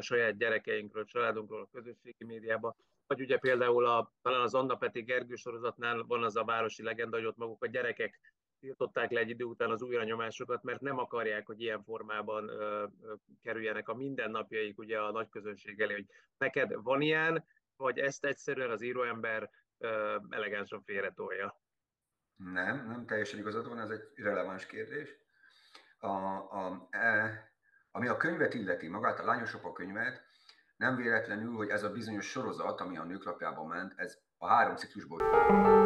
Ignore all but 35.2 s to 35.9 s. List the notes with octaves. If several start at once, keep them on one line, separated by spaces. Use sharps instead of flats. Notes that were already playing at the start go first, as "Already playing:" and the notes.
Already playing: G4 A4
G#4 A#4
G3
G4 A4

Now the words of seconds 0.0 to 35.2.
a saját gyerekeinkről, családunkról a közösségi médiában, vagy ugye például a, talán az Anna Peti Gergő sorozatnál van az a városi legenda, hogy ott maguk a gyerekek tiltották le egy idő után az újranyomásokat, mert nem akarják, hogy ilyen formában ö, ö, kerüljenek a mindennapjaik ugye a nagy közönség elé, hogy neked van ilyen, vagy ezt egyszerűen az íróember ö, elegánsan félretolja? Nem, nem teljesen igazad van, ez egy releváns kérdés. A, a, e, ami a könyvet illeti, magát a Lányosok könyvet, nem véletlenül, hogy ez a bizonyos sorozat, ami a nőklapjában ment, ez a három ciklusból